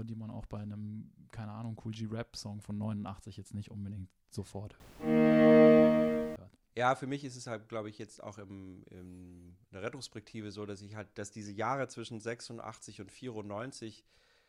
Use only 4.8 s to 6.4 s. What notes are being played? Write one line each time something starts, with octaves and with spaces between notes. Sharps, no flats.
D#3 A#3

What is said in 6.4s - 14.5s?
hört. Ja, für mich ist es halt, glaube ich, jetzt auch im, im, in der Retrospektive so, dass ich halt, dass diese Jahre zwischen 86 und 94,